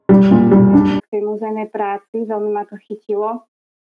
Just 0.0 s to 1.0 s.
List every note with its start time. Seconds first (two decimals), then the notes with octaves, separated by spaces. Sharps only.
0.09 G3
0.31 A#2
0.51 G3
0.73 D4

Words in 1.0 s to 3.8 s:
k tej múzejnej práci, veľmi ma to chytilo.